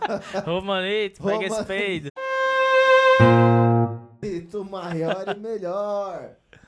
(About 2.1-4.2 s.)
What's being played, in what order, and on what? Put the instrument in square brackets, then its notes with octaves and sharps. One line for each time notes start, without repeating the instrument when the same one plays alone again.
[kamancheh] C5
[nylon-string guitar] A#2